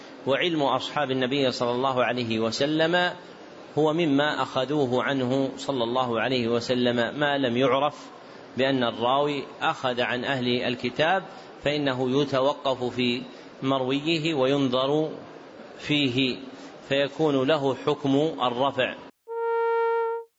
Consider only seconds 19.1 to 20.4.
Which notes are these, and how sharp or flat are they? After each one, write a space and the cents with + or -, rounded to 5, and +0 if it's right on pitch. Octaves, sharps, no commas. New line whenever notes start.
A#4 -20